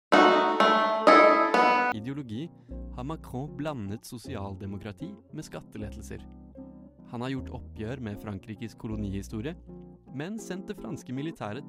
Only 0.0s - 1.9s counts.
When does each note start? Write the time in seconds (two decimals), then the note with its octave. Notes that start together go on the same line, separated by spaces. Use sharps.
0.12 A3 D#4 F#4
0.60 A3
1.07 E4 A4 D#5
1.54 B3